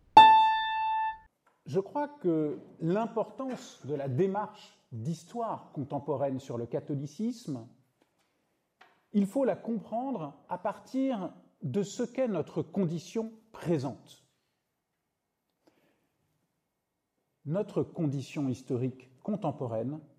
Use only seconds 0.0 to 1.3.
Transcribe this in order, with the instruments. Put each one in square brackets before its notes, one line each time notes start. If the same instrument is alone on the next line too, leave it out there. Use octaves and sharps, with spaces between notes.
[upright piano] A5